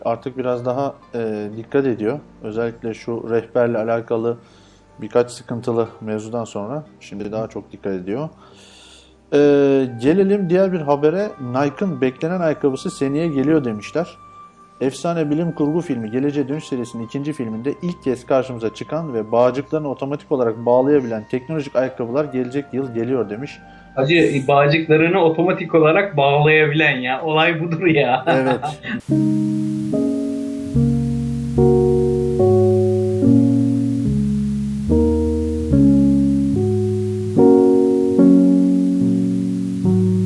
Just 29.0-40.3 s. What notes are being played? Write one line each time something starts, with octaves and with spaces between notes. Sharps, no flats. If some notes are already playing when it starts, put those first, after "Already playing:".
C#3 G#3 D#4
D#3 A#3 C#4 G#4 D#5
C#2 C#3 A#3
C#2 C#3 A#3 F#4 A#4
G#2 G#3 F#4 C#5
A#2 A#3 C#4
C#2 C#3 G#3
D#2 D#3 A#3 D#4 A#4
C#2 C#3 G#3 C#4
G#2 D#3 G#3 F#4
D#3 A#3 C#4 F#4 A#4
F#3 A#3 C#4
A#2 F#3 A#3 C#4
G#2 D#3 F#3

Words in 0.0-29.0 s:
Artık biraz daha e, dikkat ediyor. Özellikle şu rehberle alakalı birkaç sıkıntılı mevzudan sonra şimdi daha çok dikkat ediyor. E, gelelim diğer bir habere. Nike'ın beklenen ayakkabısı seneye geliyor demişler. Efsane bilim kurgu filmi Geleceğe Dönüş serisinin ikinci filminde ilk kez karşımıza çıkan ve bağcıklarını otomatik olarak bağlayabilen teknolojik ayakkabılar gelecek yıl geliyor demiş. Hacı bağcıklarını otomatik olarak bağlayabilen ya. Olay budur ya. Evet.